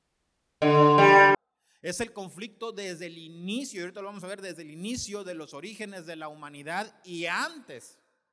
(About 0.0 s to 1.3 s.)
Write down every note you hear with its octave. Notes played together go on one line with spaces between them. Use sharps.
D3
G3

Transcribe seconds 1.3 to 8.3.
Es el conflicto desde el inicio, y ahorita lo vamos a ver desde el inicio de los orígenes de la humanidad y antes